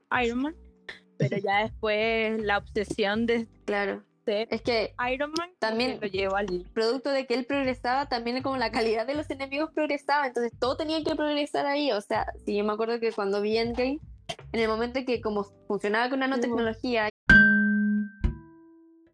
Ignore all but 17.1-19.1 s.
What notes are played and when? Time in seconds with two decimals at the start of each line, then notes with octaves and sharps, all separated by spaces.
17.30 G#3 G6
18.24 E4